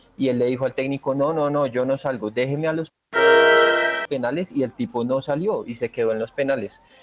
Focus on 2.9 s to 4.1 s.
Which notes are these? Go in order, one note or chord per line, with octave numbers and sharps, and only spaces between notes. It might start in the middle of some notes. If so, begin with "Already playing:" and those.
C#2 A#4 E5 G6